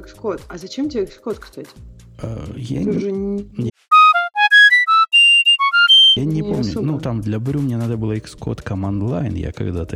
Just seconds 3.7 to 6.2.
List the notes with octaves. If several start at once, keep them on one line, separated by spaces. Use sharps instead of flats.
D#6
F5
G#5
G#6
B6
E6
F7
F7
C#6
F6
G7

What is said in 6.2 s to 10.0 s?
Я не, помню. особо. Ну, там для Брю мне надо было Xcode Command Line. Я когда-то...